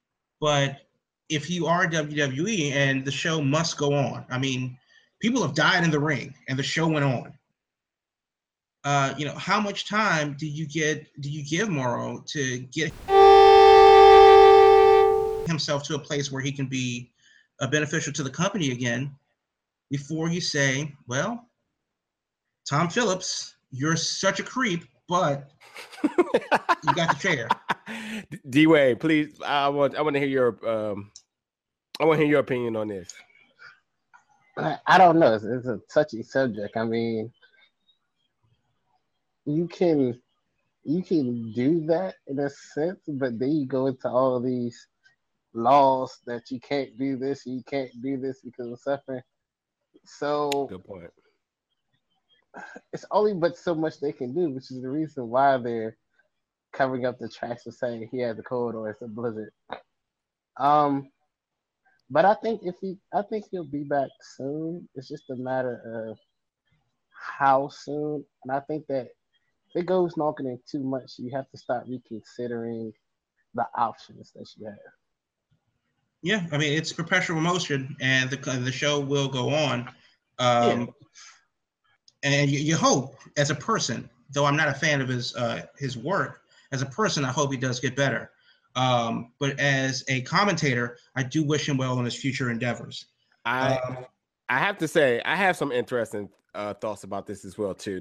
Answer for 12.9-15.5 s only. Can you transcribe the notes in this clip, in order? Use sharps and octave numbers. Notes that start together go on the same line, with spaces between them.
G4 A4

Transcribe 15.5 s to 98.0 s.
himself to a place where he can be uh, beneficial to the company again before you say, well, Tom Phillips, you're such a creep, but you got the chair. d way please, I want I want to hear your um, I want to hear your opinion on this. I don't know. It's, it's a touchy subject. I mean, you can you can do that in a sense, but then you go into all these laws that you can't do this, you can't do this because of suffering. So good point. It's only but so much they can do, which is the reason why they're covering up the tracks and saying he had the cold or it's a blizzard. Um, but I think if he, I think he'll be back soon. It's just a matter of how soon, and I think that it goes knocking in too much, you have to start reconsidering the options that you have. Yeah, I mean it's perpetual motion, and the the show will go on. Um, yeah. And you, you, hope, as a person, though I'm not a fan of his uh, his work, as a person, I hope he does get better. Um, but as a commentator, I do wish him well in his future endeavors. I um, I have to say, I have some interesting uh, thoughts about this as well too.